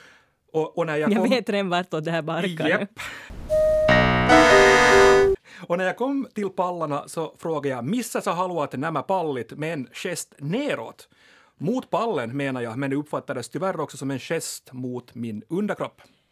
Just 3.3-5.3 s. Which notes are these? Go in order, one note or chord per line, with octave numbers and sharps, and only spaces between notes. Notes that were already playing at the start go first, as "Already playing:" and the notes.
D#5
B1 A#6
D3 A#3 B3 D#4 E5 F#5
G4 D#5
G4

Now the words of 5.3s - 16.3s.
Och när jag kom till pallarna så frågade jag missä sä haluat nämä pallit med en gest neråt? Mot pallen menar jag, men det uppfattades tyvärr också som en gest mot min underkropp.